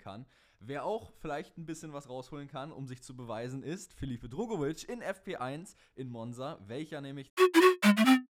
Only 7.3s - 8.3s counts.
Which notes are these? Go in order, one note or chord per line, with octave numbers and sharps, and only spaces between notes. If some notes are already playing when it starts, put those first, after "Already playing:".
F#4
E4
F#4
G#3
A3
C4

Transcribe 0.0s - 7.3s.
kann. Wer auch vielleicht ein bisschen was rausholen kann, um sich zu beweisen, ist Felipe Drogovic in FP1 in Monza, welcher nämlich